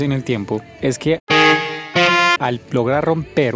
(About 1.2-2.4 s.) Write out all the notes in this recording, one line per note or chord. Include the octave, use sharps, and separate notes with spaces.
D#3 G#4
F3 F4